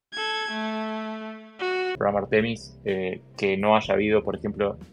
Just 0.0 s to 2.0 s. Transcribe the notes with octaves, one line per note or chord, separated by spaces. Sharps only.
A4 G#6
A3
F#4